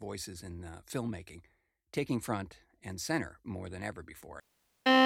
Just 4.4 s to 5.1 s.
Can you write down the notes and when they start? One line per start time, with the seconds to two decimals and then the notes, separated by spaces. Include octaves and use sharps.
4.86 C4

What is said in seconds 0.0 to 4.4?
voices in uh, filmmaking taking front and center more than ever before.